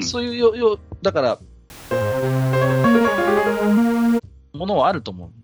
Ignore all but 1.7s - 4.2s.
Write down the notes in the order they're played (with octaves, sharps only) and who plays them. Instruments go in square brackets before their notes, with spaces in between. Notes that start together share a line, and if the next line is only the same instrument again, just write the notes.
[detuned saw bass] A#2 [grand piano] C5
[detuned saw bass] G#2
C3
C3
[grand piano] C5
C#5
C5
[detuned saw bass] A#3 [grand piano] C#5
[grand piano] A#4
[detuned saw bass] A#3
[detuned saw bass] G#3 [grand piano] C#5
[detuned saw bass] G3
[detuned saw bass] G#3 [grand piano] F4
[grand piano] G4
G#4
A#4
[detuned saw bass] A#3